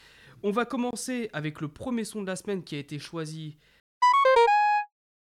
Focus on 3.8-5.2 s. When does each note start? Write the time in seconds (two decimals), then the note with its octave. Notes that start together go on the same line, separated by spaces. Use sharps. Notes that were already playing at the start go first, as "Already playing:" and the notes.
4.02 B5
4.14 C#6
4.25 C5
4.36 A#4
4.47 G#5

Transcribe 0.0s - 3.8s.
On va commencer avec le premier son de la semaine qui a été choisi